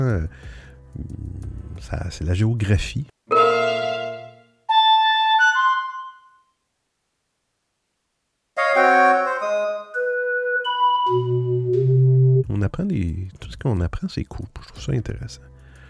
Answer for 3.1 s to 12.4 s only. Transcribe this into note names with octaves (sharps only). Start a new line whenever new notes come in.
A#2 A4 A#4 E5 F5
A5
F#6
C6
C#5 D#5 F5
C4 F#4 C#5 G5
C5
G#3 D#6
B4
B5
B2
C3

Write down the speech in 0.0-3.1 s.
euh, c'est la géographie.